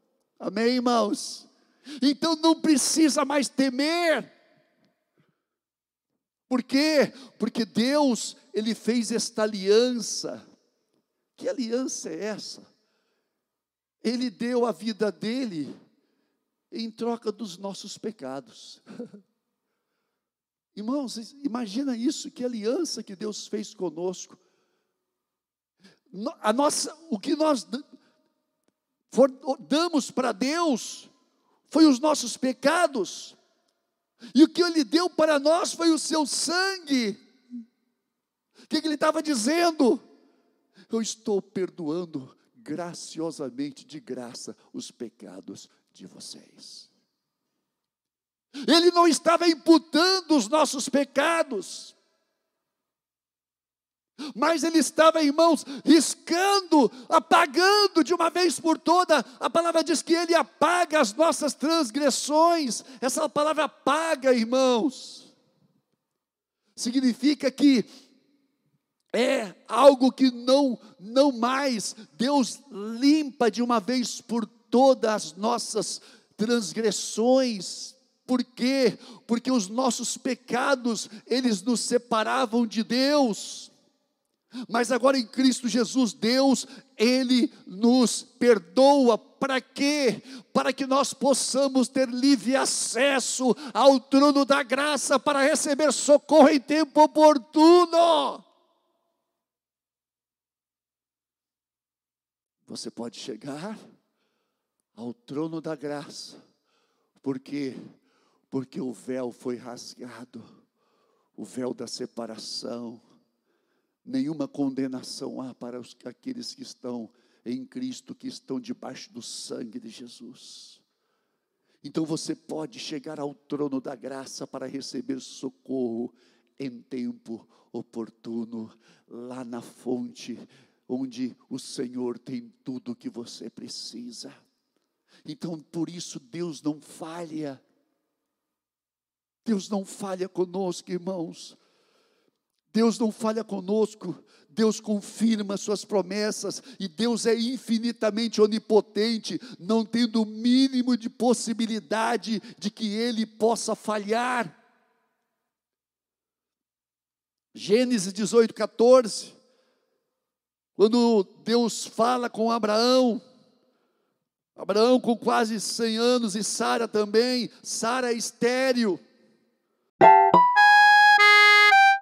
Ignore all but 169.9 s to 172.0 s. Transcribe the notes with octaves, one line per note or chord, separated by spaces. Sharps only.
G4 F5 A5
B5
G#5
G#4
G5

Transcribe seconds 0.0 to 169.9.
Amém, irmãos? Então não precisa mais temer. Por quê? Porque Deus, Ele fez esta aliança. Que aliança é essa? Ele deu a vida dele em troca dos nossos pecados. Irmãos, imagina isso, que aliança que Deus fez conosco. A nossa, o que nós damos para Deus foi os nossos pecados, e o que Ele deu para nós foi o seu sangue. O que, que Ele estava dizendo? Eu estou perdoando graciosamente, de graça, os pecados de vocês. Ele não estava imputando os nossos pecados, mas ele estava, irmãos, riscando, apagando de uma vez por toda. A palavra diz que ele apaga as nossas transgressões. Essa palavra apaga, irmãos, significa que é algo que não não mais Deus limpa de uma vez por todas as nossas transgressões. Por quê? Porque os nossos pecados, eles nos separavam de Deus. Mas agora em Cristo Jesus, Deus, Ele nos perdoa. Para quê? Para que nós possamos ter livre acesso ao trono da graça para receber socorro em tempo oportuno. Você pode chegar ao trono da graça, porque porque o véu foi rasgado, o véu da separação nenhuma condenação há para os, aqueles que estão em Cristo, que estão debaixo do sangue de Jesus. Então você pode chegar ao trono da graça para receber socorro em tempo oportuno, lá na fonte, onde o Senhor tem tudo o que você precisa. Então, por isso, Deus não falha. Deus não falha conosco, irmãos. Deus não falha conosco, Deus confirma suas promessas. E Deus é infinitamente onipotente, não tendo o mínimo de possibilidade de que ele possa falhar. Gênesis 18, 14, quando Deus fala com Abraão, Abraão com quase 100 anos e Sara também, Sara é estéril,